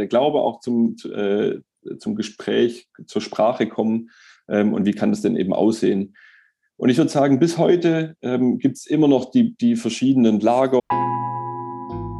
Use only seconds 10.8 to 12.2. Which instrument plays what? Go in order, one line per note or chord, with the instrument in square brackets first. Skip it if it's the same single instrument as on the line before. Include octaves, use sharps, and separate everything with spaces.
[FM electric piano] B2 G#3 C4 F4 [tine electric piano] G#5 B5
[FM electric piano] G#1 G#2 E3 B3 F4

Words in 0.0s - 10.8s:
der Glaube auch zum, äh, zum Gespräch, zur Sprache kommen ähm, und wie kann das denn eben aussehen. Und ich würde sagen, bis heute ähm, gibt es immer noch die, die verschiedenen Lager